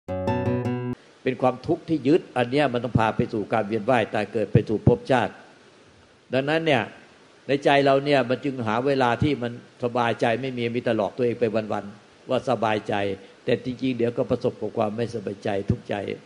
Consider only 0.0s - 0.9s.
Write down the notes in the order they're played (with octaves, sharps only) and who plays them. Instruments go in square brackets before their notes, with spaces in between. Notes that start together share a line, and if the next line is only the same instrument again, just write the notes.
[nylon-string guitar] F#2
B2 A5
B2
B2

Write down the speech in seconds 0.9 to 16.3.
เป็นความทุกข์ที่ยึด อันนี้มันต้องพาไปสู่การเวียนว่ายตายเกิดไปสู่ภพชาติดังนั้นเนี่ยในใจเราเนี่ยมันจึงหาเวลาที่มันสบายใจไม่มีมีตลอกตัวเองไปวันๆว่าสบายใจแต่จริงๆเดี๋ยวก็ประสบกับความไม่สบายใจทุกใจ